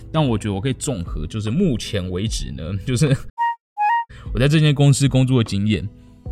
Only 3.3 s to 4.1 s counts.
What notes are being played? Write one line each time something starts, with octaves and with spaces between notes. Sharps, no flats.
A#5
G#5
A#5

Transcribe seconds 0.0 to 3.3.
但我觉得我可以综合，就是目前为止呢， 就是